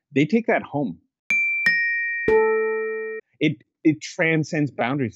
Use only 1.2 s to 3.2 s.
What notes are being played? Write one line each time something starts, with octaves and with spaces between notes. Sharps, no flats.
D7
A#6
A4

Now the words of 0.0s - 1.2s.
They take that home.